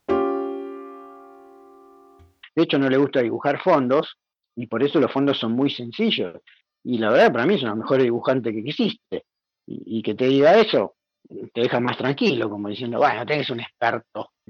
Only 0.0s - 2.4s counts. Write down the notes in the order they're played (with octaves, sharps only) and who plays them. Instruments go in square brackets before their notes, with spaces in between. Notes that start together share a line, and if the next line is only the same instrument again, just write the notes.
[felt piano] C#4 F4 G4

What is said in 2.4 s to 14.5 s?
De hecho, no le gusta dibujar fondos, y por eso los fondos son muy sencillos. Y la verdad, para mí es una mejor dibujante que existe y, que te diga eso, te deja más tranquilo, como diciendo, bueno, tenés un experto.